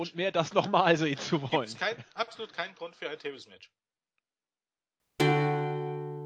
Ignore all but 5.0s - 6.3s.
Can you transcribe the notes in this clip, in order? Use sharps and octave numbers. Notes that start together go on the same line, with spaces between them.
D3 F#4 G5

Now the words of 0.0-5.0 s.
Grund mehr, das nochmal sehen zu wollen. Gibt's kein, absolut keinen Grund für ein Tables-Match.